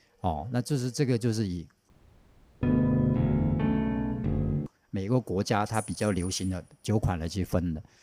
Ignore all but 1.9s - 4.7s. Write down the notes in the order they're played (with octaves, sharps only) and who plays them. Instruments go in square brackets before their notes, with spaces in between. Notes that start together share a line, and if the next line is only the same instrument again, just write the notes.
[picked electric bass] F#1 B2 B3 [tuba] D2
[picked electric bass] F#1 E2
B1 C#3 A3
[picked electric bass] F#1 [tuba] D2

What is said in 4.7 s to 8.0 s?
每个国家它比较流行的酒款来去分的。